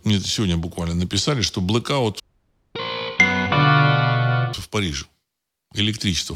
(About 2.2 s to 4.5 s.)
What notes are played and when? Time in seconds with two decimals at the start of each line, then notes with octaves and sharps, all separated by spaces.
2.76 A#4 C5
3.20 F#2 B3 C7
3.52 B2 D3 F4 F#4 D5 B5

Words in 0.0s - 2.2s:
мне сегодня буквально написали, что блэкаут